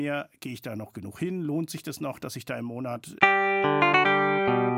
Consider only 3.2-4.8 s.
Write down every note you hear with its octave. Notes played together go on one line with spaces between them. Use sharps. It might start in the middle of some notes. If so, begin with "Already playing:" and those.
G3 G4
D3
F4
F#4
G3 G4
B2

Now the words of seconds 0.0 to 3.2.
mir, gehe ich da noch genug hin? Lohnt sich das noch, dass ich da im Monat